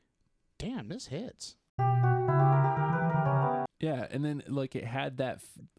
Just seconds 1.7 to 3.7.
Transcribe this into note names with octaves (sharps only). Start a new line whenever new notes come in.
B2 G4
F#4
C#3 E4
G4
A#4
G4
D3 A#4
E3 B4
E3
D3 A#4
C#3 C#4
B3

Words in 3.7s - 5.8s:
Yeah, and then like it had that, f-